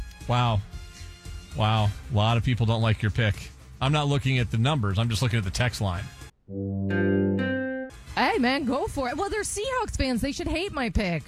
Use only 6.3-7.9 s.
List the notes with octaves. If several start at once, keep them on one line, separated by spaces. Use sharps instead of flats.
G2
F3
C4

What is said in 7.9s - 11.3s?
Hey, man, go for it. Well, they're Seahawks fans. They should hate my pick.